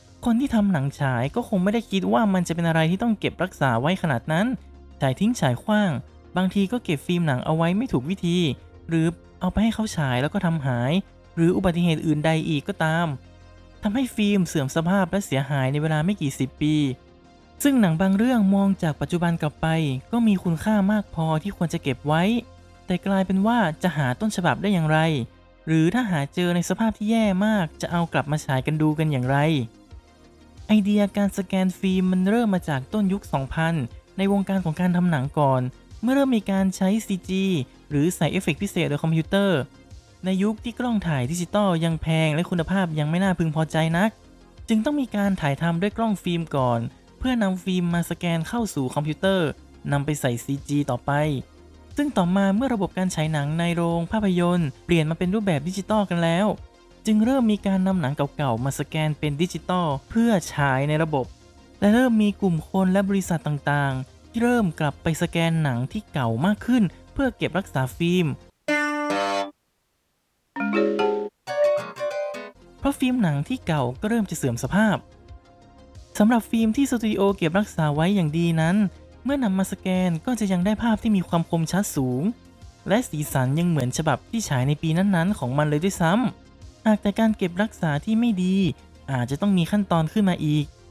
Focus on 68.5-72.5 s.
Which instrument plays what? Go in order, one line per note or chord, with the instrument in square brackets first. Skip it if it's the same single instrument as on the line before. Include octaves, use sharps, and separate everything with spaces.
[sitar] D4
G2
[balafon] G#3 C#4
E4 F#4 G#4 C#5 D5
G4 G#4 C5 F#5 A5
[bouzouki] C#5 D5 F#5 A#5
D#4 F#4 F#5
F3 G#3 A#3 C#4
C4 F#4 D5
B4 C5 D#5 G5
G#3 A3 B3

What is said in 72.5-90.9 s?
เพราะฟิล์มหนังที่เก่าก็เริ่มจะเสื่อมสภาพสำหรับฟิล์มที่สตูดิโอเก็บรักษาไว้อย่างดีนั้นเมื่อนำมาสแกนก็จะยังได้ภาพที่มีความคมชัดสูงและสีสันยังเหมือนฉบับที่ฉายในปีนั้นๆ ของมันเลยด้วยซ้ำหากแต่การเก็บรักษาที่ไม่ดีอาจจะต้องมีขั้นตอนขึ้นมาอีก